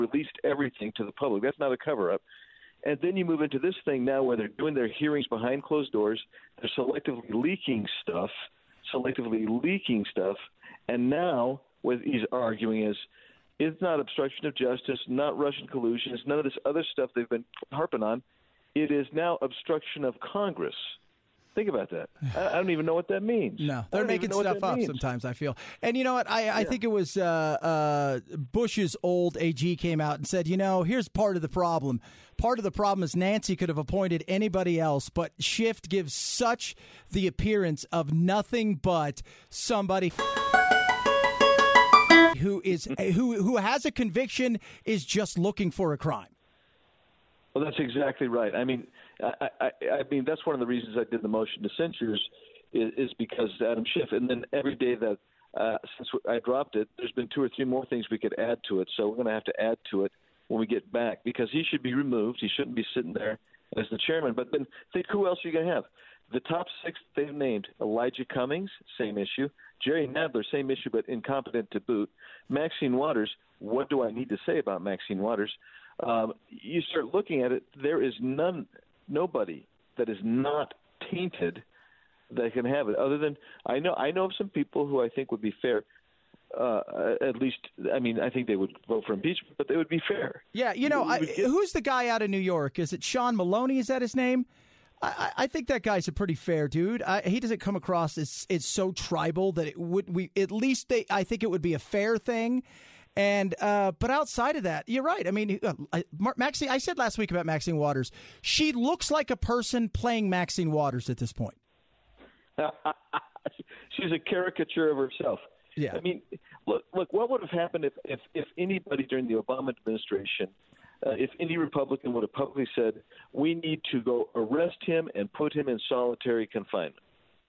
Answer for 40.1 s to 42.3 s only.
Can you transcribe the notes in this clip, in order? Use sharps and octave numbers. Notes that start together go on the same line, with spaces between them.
C#5
C#5
F#5
F#5
B5
C#5
B5
C#5
C#5
B5
D6
E4